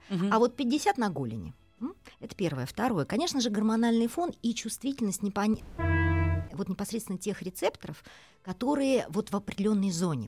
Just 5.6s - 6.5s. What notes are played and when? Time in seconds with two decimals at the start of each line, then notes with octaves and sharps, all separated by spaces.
5.79 F2 D#3 A#3 E4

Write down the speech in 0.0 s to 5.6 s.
Мгм. А вот 50 на голени. Это первое. Второе. Конечно же, гормональный фон и чувствительность непон...